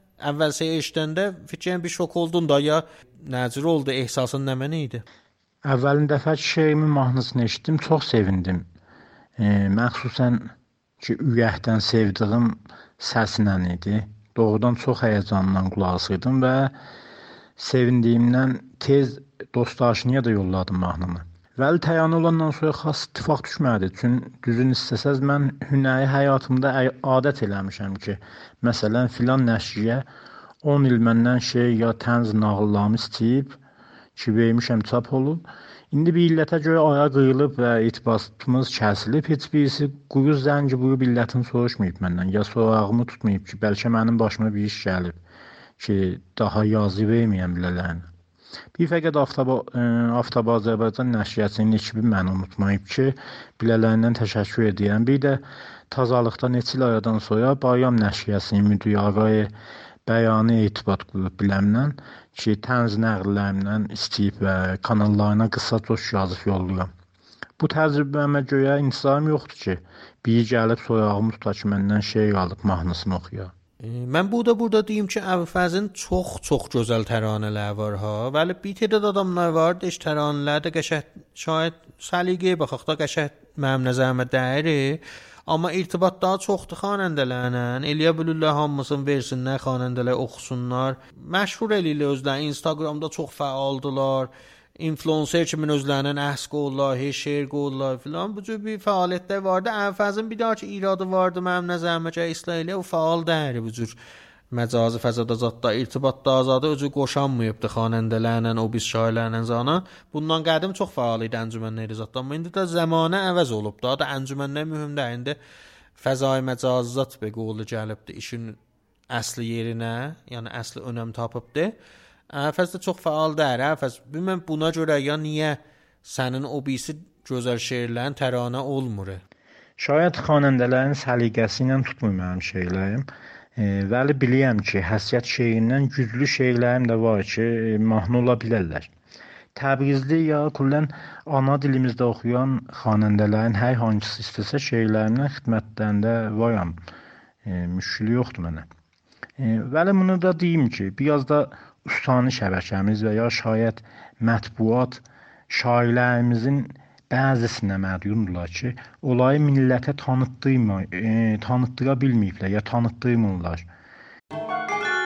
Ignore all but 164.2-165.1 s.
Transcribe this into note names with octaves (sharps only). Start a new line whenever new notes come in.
D#3 A3
F5 F#5 C#6
G#4 D#5 G#5 D6 C7
F#4 A4 F6 F#6 A6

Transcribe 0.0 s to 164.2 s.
əvvəlsə eşidəndə fikrin bir şok oldun da ya nəcür oldu, ehsasın nə mənə idi? Əvvəlin dəfə şeirimin mahnısını eşitdim, çox sevindim. E, məxsusən ki, ürəkdən sevdiyim səslə idi. Doğrudan çox həyəcanla qulaq asırdım və sevindiyimdən tez dostdaşıya da yolladım mahnını. Vəli təyin olandan sonra xas ittifaq düşmədi. Çün düzün istəsəz mən hünəri həyatımda adət eləmişəm ki, məsələn filan nəşriyə 10 il məndən şey ya tənz nağıllarımı istəyib ki, vermişəm çap olub. İndi bir illətə görə aya qıyılıb və itibatımız kəsilib. Heç birisi quyu zəngi bu illətini soruşmayıb məndən. Ya sorağımı tutmayıb ki, bəlkə mənim başıma bir iş gəlib ki, daha yazı verməyəm bilələrini. Bir fəqət Aftaba ə, Aftaba Azərbaycan nəşriyyatının ekibi məni unutmayıb ki, bilələrindən təşəkkür edirəm. Bir də tazalıqda neçə il aradan sonra Bayram nəşriyyatının müdiri Ağay bəyanı etibat qrup biləmdən ki, tənz nəqllərimdən istəyib və kanallarına qısa coş yazıb yollayıram. Bu təcrübəmə görə intizarım yoxdur ki, biri gəlib sorağımı tuta ki, məndən şey alıb mahnısını oxuya. E, Mən burada burada deyim ki, Əbülfəzin çox-çox gözəl təranələri var ha. Bəli, bir tədad adamlar var, deş təranələr də qəşəng, şayad səliqəyə baxaq da qəşəng mənim nəzərimə dəyir. Amma irtibat daha çoxdur xanəndələrlə. Eləyə bilirlər hamısını versinlər, xanəndələr oxusunlar. Məşhur eləyirlər özləri Instagramda çox fəaldılar. İnfluencer kimi özlərindən əhs qollar, heç şeir qollar filan bu cür bir fəaliyyətlər vardı. Əvfəzin bir daha ki iradı vardı mənim nəzərimə ki İsrailə o fəal deyil bu cür məcazi fəzada zətdə irtibatda azadı özü qoşanmayıbdı xanəndələrlə, o biz şairlərlə zana. Bundan qədim çox fəal idi əncümənləri zətdə. Amma indi də zamanə əvəz olub da, da əncümənlər mühüm də indi fəzai məcazat be qolu gəlibdi işin əsli yerinə, yəni əsli önəm tapıbdı. Əfəz də çox fəal deyil. Əfəz bilməm buna görə ya niyə sənin o birisi gözəl şeirlərin təranə olmur. Şayad xanəndələrin səliqəsi ilə tutmur mənim şeirlərim. E, Vəli bilirəm ki, həsrət şeirindən güclü şeirlərim də var ki, e, mahnı ola bilərlər. Təbrizli ya kullən ana dilimizdə oxuyan xanəndələrin hər hansısı istəsə şeirlərimdən xidmətlərində varam. E, müşkili yoxdur mənə. E, Vəli bunu da deyim ki, biraz da ustani şəbəkəmiz və ya şayət mətbuat şairlərimizin bəzisinə mədiyundurlar ki, olayı millətə tanıtdırma, e, tanıtdıra bilməyiblər ya tanıtdırmırlar.